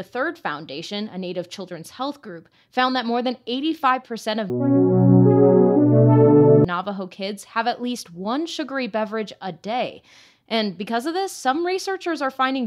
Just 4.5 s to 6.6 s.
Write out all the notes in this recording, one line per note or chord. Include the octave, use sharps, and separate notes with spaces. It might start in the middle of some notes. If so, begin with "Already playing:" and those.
Already playing: B2
C#4
F#3
F#3
F#3
G#4
F#3
B2
D4
A3
A4
D3
D3